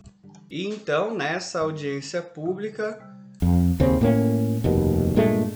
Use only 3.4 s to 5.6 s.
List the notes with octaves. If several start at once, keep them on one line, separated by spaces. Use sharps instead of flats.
F2
D#2 C#3 C4 C#4
A2 A#3 C#4
F1 D#2 B2
G2 A#2 G#3 A3